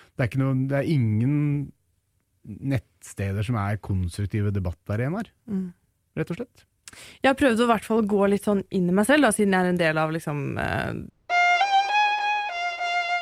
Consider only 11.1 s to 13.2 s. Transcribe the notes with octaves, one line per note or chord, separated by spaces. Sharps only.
F5
G5
G#5
G#5
F5
F5